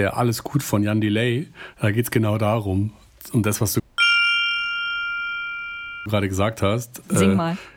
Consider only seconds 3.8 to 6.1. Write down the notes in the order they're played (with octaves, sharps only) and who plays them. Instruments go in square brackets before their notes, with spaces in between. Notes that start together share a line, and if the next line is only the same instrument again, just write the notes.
[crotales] F6 D7 F7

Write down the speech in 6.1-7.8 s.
gerade gesagt hast. Sing äh, mal.